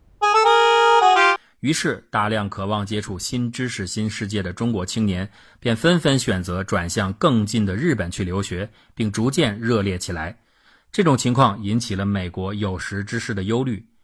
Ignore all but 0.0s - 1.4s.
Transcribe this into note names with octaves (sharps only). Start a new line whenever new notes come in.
G#4
A4
G#4 A#4
F#4 G#4
F4 G4